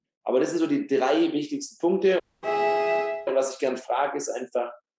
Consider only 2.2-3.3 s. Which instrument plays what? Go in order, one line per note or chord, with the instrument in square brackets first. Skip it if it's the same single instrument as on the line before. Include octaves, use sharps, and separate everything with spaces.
[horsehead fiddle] G#4 E5